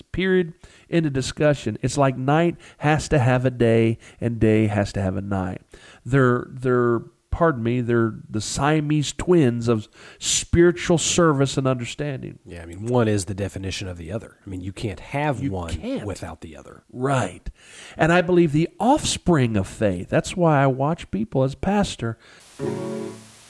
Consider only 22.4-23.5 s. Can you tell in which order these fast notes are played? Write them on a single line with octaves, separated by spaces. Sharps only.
C#3 A2 F#3